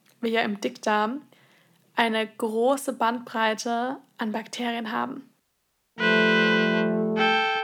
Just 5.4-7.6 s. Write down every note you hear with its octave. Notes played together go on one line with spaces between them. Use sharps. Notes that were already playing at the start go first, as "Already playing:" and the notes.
F3 G3 A3 B4 C5
A4 G5